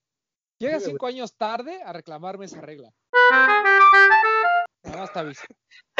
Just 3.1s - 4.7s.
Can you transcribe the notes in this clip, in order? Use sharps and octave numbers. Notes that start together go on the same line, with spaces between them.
B4
C4
G#4
G4
D6
G4
A5
A4
F5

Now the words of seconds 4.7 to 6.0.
Nada más te aviso.